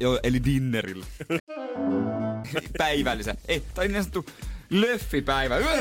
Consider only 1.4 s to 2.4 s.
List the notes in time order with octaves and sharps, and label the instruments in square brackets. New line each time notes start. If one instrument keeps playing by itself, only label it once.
[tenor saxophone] D#4
C4
B3
[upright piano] F#2 [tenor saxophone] A3
[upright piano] G2 [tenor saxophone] B3
[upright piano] A2
[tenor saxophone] A3
[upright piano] A2 [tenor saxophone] A3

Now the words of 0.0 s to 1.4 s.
Joo, eli dinnerillä.